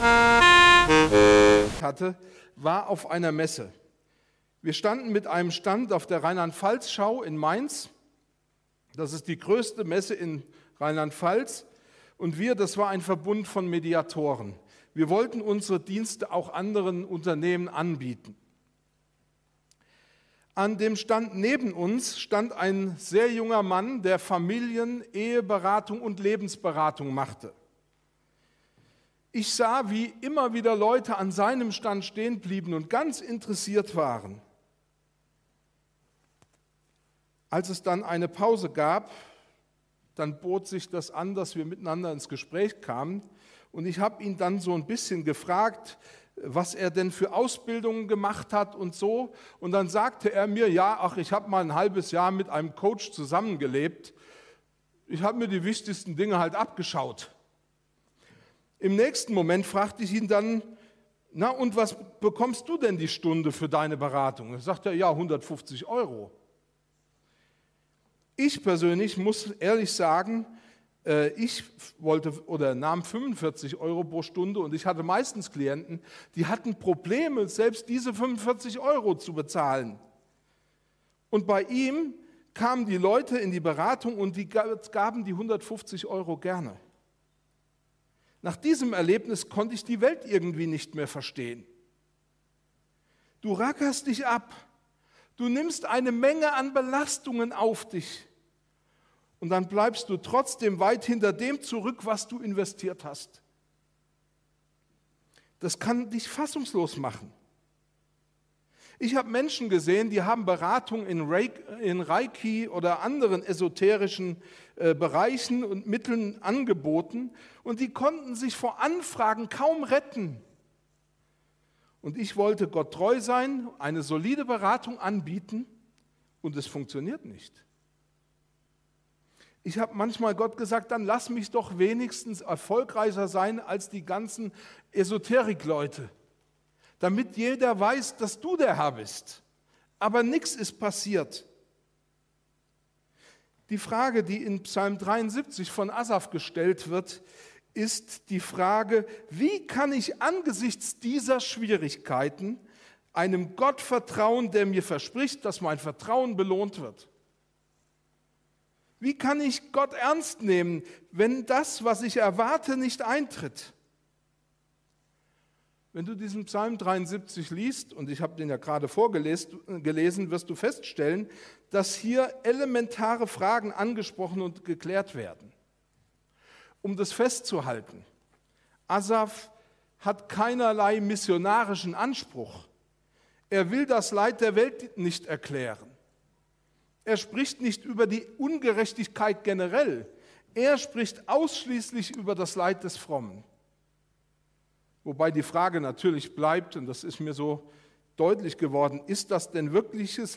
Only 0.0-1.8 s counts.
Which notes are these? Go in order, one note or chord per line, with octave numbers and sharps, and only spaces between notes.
A#3
F4
D#3
G#2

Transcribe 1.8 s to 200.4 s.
hatte, war auf einer Messe. Wir standen mit einem Stand auf der Rheinland-Pfalz-Schau in Mainz. Das ist die größte Messe in Rheinland-Pfalz. Und wir, das war ein Verbund von Mediatoren. Wir wollten unsere Dienste auch anderen Unternehmen anbieten. An dem Stand neben uns stand ein sehr junger Mann, der Familien, Eheberatung und Lebensberatung machte. Ich sah, wie immer wieder Leute an seinem Stand stehen blieben und ganz interessiert waren. Als es dann eine Pause gab, dann bot sich das an, dass wir miteinander ins Gespräch kamen. Und ich habe ihn dann so ein bisschen gefragt, was er denn für Ausbildungen gemacht hat und so. Und dann sagte er mir, ja, ach, ich habe mal ein halbes Jahr mit einem Coach zusammengelebt. Ich habe mir die wichtigsten Dinge halt abgeschaut. Im nächsten Moment fragte ich ihn dann, na und was bekommst du denn die Stunde für deine Beratung? Er sagte, ja, 150 Euro. Ich persönlich muss ehrlich sagen, äh, ich wollte oder nahm 45 Euro pro Stunde und ich hatte meistens Klienten, die hatten Probleme, selbst diese 45 Euro zu bezahlen. Und bei ihm kamen die Leute in die Beratung und die gaben die 150 Euro gerne. Nach diesem Erlebnis konnte ich die Welt irgendwie nicht mehr verstehen. Du rackerst dich ab. Du nimmst eine Menge an Belastungen auf dich und dann bleibst du trotzdem weit hinter dem zurück, was du investiert hast. Das kann dich fassungslos machen. Ich habe Menschen gesehen, die haben Beratung in Reiki oder anderen esoterischen äh, Bereichen und Mitteln angeboten und die konnten sich vor Anfragen kaum retten. Und ich wollte Gott treu sein, eine solide Beratung anbieten und es funktioniert nicht. Ich habe manchmal Gott gesagt, dann lass mich doch wenigstens erfolgreicher sein als die ganzen Esoterikleute, damit jeder weiß, dass du der Herr bist. Aber nichts ist passiert. Die Frage, die in Psalm 73 von Asaf gestellt wird, ist die Frage, wie kann ich angesichts dieser Schwierigkeiten einem Gott vertrauen, der mir verspricht, dass mein Vertrauen belohnt wird? Wie kann ich Gott ernst nehmen, wenn das, was ich erwarte, nicht eintritt? Wenn du diesen Psalm 73 liest, und ich habe den ja gerade vorgelesen, wirst du feststellen, dass hier elementare Fragen angesprochen und geklärt werden. Um das festzuhalten, Asaf hat keinerlei missionarischen Anspruch. Er will das Leid der Welt nicht erklären. Er spricht nicht über die Ungerechtigkeit generell. Er spricht ausschließlich über das Leid des Frommen. Wobei die Frage natürlich bleibt, und das ist mir so deutlich geworden, ist das denn wirkliches